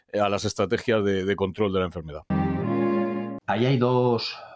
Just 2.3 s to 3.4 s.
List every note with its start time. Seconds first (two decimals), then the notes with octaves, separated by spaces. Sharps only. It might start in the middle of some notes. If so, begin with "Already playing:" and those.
Already playing: F2 D#3 G3 C4 G4
2.63 A#2 G#3 C#4 F4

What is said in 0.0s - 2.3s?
a las estrategias de control de la enfermedad?